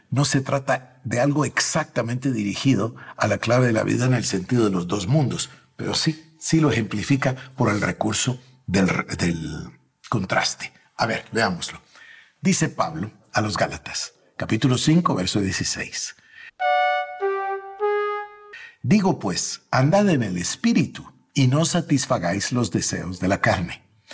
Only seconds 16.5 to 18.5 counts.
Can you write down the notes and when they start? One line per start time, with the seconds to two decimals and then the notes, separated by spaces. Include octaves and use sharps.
16.60 D5 F#5
17.20 G4
17.79 G#4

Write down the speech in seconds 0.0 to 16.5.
No se trata de algo exactamente dirigido a la clave de la vida en el sentido de los dos mundos, pero sí sí lo ejemplifica por el recurso del, contraste. A ver, veámoslo. Dice Pablo a los Gálatas, capítulo 5, verso 16.